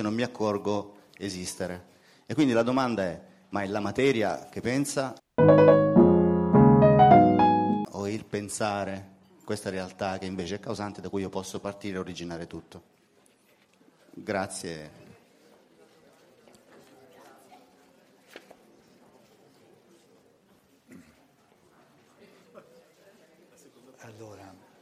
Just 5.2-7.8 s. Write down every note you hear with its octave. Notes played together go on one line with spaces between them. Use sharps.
G#1 G#2 D#3 B4
C#5
B4
C#5
F2 F3 G#3
D#2 C#3 G#3
D#5
F#5
G#2 F#3 B3 D#4 F5
G#5
D#3 G#3